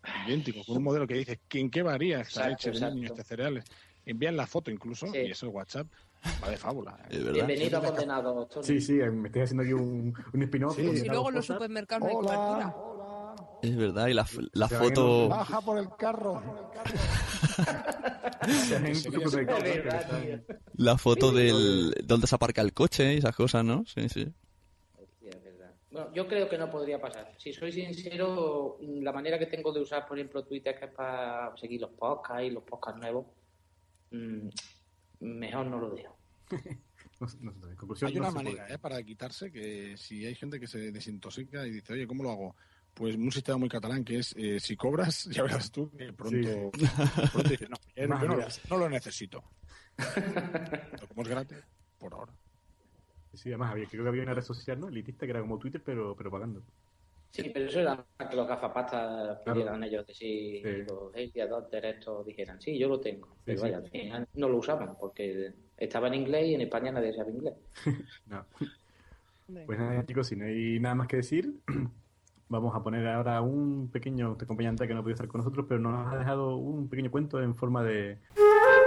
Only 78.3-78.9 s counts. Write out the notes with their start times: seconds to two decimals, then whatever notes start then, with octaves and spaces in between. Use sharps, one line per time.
78.37 G#4
78.51 A4
78.64 C5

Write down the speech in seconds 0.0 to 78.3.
idénticos, con un modelo que dice que en qué varía esta Exacto, leche de niño, este cereales, envían la foto incluso Sí. y eso el WhatsApp va de fábula. ¿eh? bienvenido a condenado Tony. Sí, sí, me estoy haciendo aquí un, un spin-off. Sí. Y luego en los supermercados no hay cobertura. Es verdad. Y la, la foto... Baja por el carro. La foto del... Donde se aparca el coche y esas cosas, ¿no? Sí, sí. Sí, es verdad. Bueno, yo creo que no podría pasar. Si soy sincero, la manera que tengo de usar, por ejemplo, Twitter, que es para seguir los podcasts y los podcasts nuevos, mm, mejor no lo dejo. No, sé, no sé, en conclusión, Hay una manera. ¿eh? para quitarse que si hay gente que se desintoxica y dice, oye, ¿cómo lo hago? Pues un sistema muy catalán que es, eh, si cobras, ya verás tú que pronto, pronto dices, no, no, no lo necesito. Lo como es gratis, por ahora. Sí, además había, creo que había una red social, ¿no? Elitista que era como Twitter, pero, pero pagando. Sí, pero eso era más que los gafapastas Claro. pidieran ellos si Sí. los Adopters estos dijeran, sí, yo lo tengo. Pero sí. vaya, al final no lo usaban porque estaba en inglés y en España nadie sabe inglés. No. Pues nada, chicos, si no hay nada más que decir, vamos a poner ahora un pequeño acompañante que no puede estar con nosotros, pero nos ha dejado un pequeño cuento en forma de.